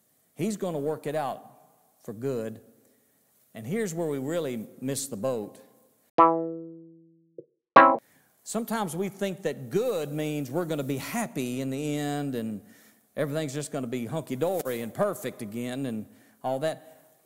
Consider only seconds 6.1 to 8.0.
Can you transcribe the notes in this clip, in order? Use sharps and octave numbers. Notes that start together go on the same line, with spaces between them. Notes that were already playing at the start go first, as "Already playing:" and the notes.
E3
C4 C#4 E4